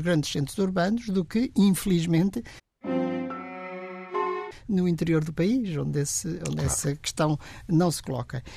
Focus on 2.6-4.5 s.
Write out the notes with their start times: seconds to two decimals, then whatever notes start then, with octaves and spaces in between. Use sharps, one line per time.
2.84 G2 F3 C4
3.30 F#3 E6
4.14 F#4 G#4 A5 C6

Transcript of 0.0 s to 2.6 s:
grandes centros urbanos do que, infelizmente,